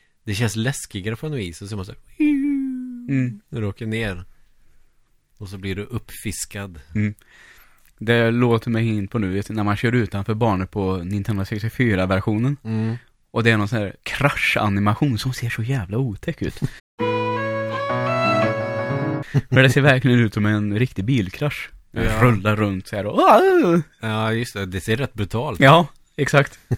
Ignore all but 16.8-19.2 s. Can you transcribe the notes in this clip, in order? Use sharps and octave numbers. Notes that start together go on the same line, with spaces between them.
A2 B4
C#5
C#5
B2
E5
G#2
A2 C#5
B2
B2
C#3
D#3